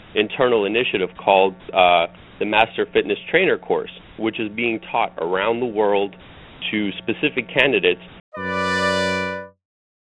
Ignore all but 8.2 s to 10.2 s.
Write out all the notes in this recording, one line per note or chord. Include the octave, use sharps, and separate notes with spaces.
F#2 B4 D5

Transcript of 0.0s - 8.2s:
internal initiative called uh, the Master Fitness Trainer course, which is being taught around the world to specific candidates